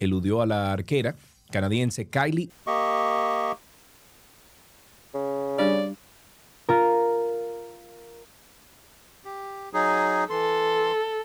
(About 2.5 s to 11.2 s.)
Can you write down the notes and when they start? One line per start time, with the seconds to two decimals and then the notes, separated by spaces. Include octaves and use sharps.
2.67 A#3 G4 D#5 C#6
5.14 C#3
5.58 G3 D4 G4 D5
6.69 F4 A#4
9.25 G4
9.73 F#3 D#4 G#4
10.30 E3 A4 C6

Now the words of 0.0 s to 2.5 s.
eludió a la arquera canadiense Kylie